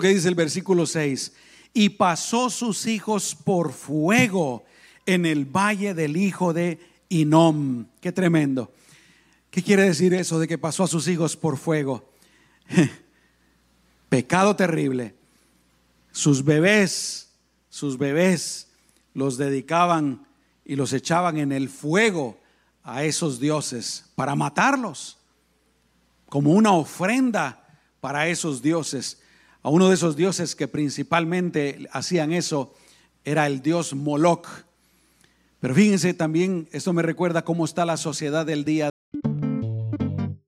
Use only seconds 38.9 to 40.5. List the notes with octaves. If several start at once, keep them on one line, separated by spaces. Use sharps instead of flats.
D4
G2 D3 A3 C4
A3 C4
A2
D4
G2 D3 A3 C4
G3 A#3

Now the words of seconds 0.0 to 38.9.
que dice el versículo 6. Y pasó sus hijos por fuego en el valle del hijo de Inom. Qué tremendo. ¿Qué quiere decir eso de que pasó a sus hijos por fuego? Pecado terrible. Sus bebés, sus bebés los dedicaban y los echaban en el fuego a esos dioses para matarlos, como una ofrenda para esos dioses. A uno de esos dioses que principalmente hacían eso era el dios Moloch pero fíjense también, esto me recuerda cómo está la sociedad del día